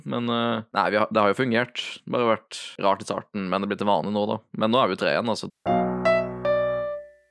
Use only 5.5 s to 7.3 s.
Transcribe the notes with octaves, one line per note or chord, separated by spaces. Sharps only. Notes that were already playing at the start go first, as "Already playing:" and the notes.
B1 B2 F5
E5
D5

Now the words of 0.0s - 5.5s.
Men eh, nei, vi har, det har jo fungert. Bare vært rart i starten, men det er blitt en vane nå, da. Men nå er vi tre igjen, altså.